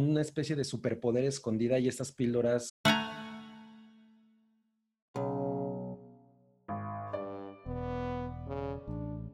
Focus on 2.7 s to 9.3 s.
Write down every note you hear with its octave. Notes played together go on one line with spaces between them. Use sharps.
A3 F#5 G#5 A#5
B1 C#3
G#1
G2 D5
E1 B3
C#3
A1 D4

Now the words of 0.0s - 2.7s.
una especie de superpoder escondida y estas píldoras